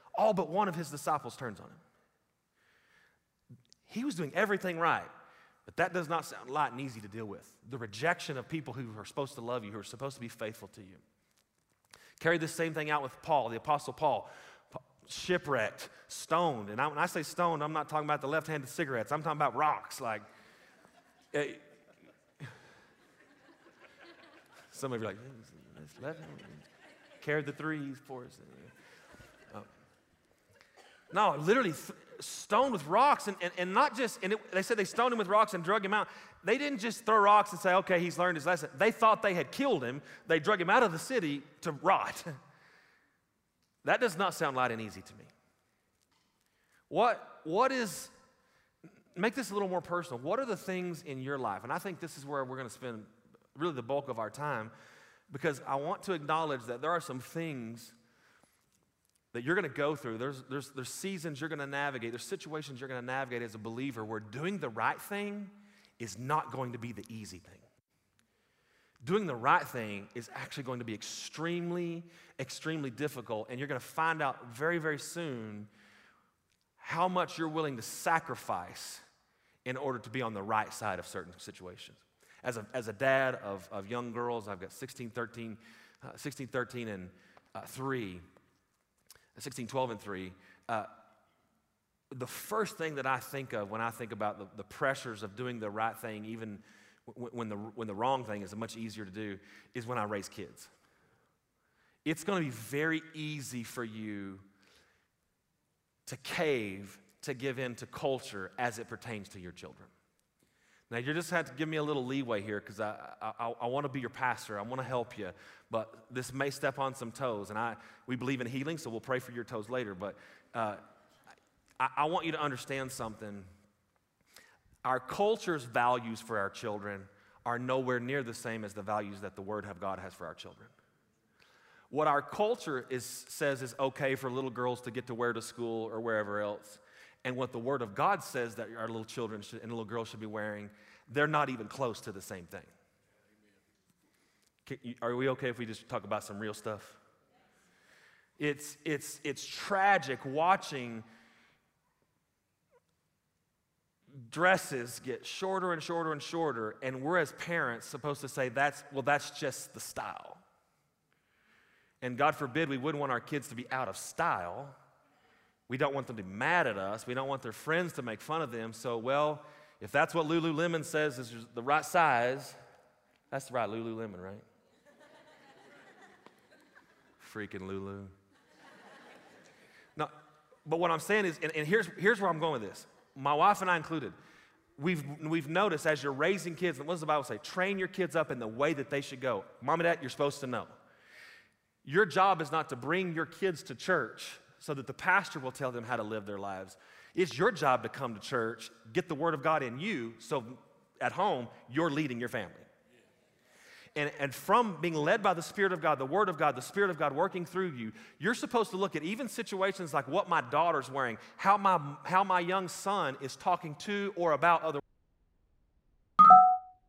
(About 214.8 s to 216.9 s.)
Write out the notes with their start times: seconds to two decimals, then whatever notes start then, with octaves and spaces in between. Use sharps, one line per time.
216.19 D#6
216.25 E6
216.30 F#5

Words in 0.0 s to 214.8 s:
All but one of his disciples turns on him. He was doing everything right, but that does not sound light and easy to deal with. The rejection of people who are supposed to love you, who are supposed to be faithful to you. Carry the same thing out with Paul, the Apostle Paul. Shipwrecked, stoned. And I, when I say stoned, I'm not talking about the left handed cigarettes, I'm talking about rocks. Like, eh, some of you are like, left carried the threes for us. Uh, no, literally th- stoned with rocks, and, and, and not just, and it, they said they stoned him with rocks and drug him out. They didn't just throw rocks and say, okay, he's learned his lesson. They thought they had killed him. They drug him out of the city to rot. that does not sound light and easy to me. What, what is, make this a little more personal. What are the things in your life? And I think this is where we're going to spend really the bulk of our time because I want to acknowledge that there are some things that you're going to go through. There's, there's, there's seasons you're going to navigate, there's situations you're going to navigate as a believer where doing the right thing is not going to be the easy thing. Doing the right thing is actually going to be extremely, extremely difficult, and you're going to find out very, very soon how much you're willing to sacrifice in order to be on the right side of certain situations. As a, as a dad of, of young girls, I've got 16, 13, uh, 16, 13, and uh, 3, 16, 12, and 3. Uh, the first thing that I think of when I think about the, the pressures of doing the right thing, even w- when the, when the wrong thing is much easier to do, is when I raise kids. It's going to be very easy for you to cave, to give in to culture as it pertains to your children. Now, you just have to give me a little leeway here because I, I, I want to be your pastor. I want to help you, but this may step on some toes. And I, we believe in healing, so we'll pray for your toes later. But uh, I, I want you to understand something. Our culture's values for our children are nowhere near the same as the values that the Word of God has for our children. What our culture is, says is okay for little girls to get to wear to school or wherever else, and what the Word of God says that our little children should, and little girls should be wearing, they're not even close to the same thing. Are we okay if we just talk about some real stuff? It's, it's, it's tragic watching dresses get shorter and shorter and shorter, and we're as parents supposed to say, that's, well, that's just the style. And God forbid we wouldn't want our kids to be out of style. We don't want them to be mad at us. We don't want their friends to make fun of them. So, well, if that's what Lululemon says is the right size, that's the right Lululemon, right? Freaking Lulu. No, but what I'm saying is, and, and here's, here's where I'm going with this my wife and I included, we've, we've noticed as you're raising kids, and what does the Bible say? Train your kids up in the way that they should go. Mom and dad, you're supposed to know. Your job is not to bring your kids to church so that the pastor will tell them how to live their lives. It's your job to come to church, get the word of God in you, so at home, you're leading your family. And, and from being led by the Spirit of God, the Word of God, the Spirit of God working through you, you're supposed to look at even situations like what my daughter's wearing, how my, how my young son is talking to or about other